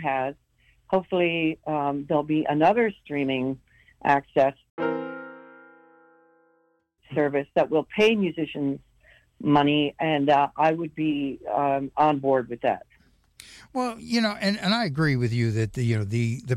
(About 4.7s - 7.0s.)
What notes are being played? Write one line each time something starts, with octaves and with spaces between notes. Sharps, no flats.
E3 C4 A#4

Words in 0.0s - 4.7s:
has, hopefully um, there'll be another streaming access